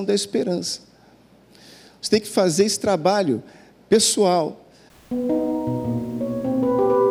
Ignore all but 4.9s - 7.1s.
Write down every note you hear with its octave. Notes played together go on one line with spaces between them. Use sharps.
B3
D#4
B2
A#2
C#5
C4
B4
G4
B4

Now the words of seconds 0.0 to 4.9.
da esperança. Você tem que fazer esse trabalho pessoal,